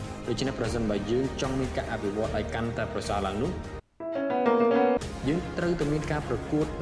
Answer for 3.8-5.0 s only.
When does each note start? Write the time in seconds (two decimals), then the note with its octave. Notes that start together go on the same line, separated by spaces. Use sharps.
4.00 E4
4.15 C#4
4.30 B3
4.46 A#3
4.60 A#3
4.71 C#4
4.75 B3